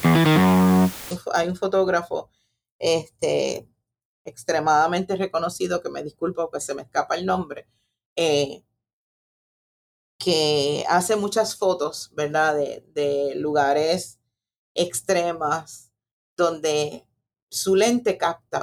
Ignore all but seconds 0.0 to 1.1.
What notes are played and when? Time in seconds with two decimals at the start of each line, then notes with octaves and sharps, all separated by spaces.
0.05 E2
0.15 E3
0.26 D#3
0.36 F#2